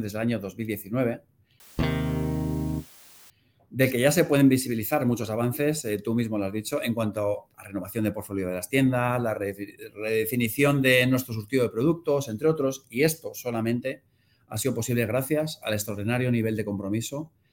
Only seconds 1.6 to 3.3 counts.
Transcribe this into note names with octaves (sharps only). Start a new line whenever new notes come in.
D#2 C3 D#3